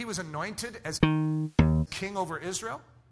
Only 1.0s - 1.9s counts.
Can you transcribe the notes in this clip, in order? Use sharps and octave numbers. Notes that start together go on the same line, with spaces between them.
D#3
D#2